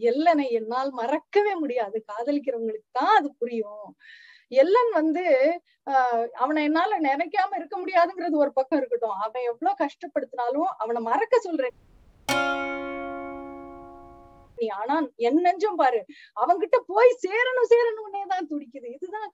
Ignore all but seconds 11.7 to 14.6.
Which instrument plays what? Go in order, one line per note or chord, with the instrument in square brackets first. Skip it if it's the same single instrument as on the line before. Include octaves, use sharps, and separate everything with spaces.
[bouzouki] C#4 F4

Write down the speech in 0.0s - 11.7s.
எல்லனை என்னால் மறக்கவே முடியாது. காதலிக்கிறவங்களுக்கு தான் அது புரியும். எல்லன் வந்து அவனை என்னால நினைக்காம இருக்க முடியாதுங்கிறது ஒரு பக்கம் இருக்கட்டும். அவன் எவ்வளவு கஷ்டப்படுத்தினாலும் அவனை மறக்க சொல்ற